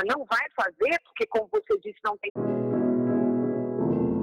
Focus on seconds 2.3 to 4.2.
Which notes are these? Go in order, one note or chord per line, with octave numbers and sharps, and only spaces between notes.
B2 G#3 C#4 E4
B2 G#3 C#4 E4
B2 G#3 C#4 E4
B2 G#3 C#4 E4
F#1 E2 C3 F3 A3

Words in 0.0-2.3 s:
não vai fazer, porque, como você disse, não tem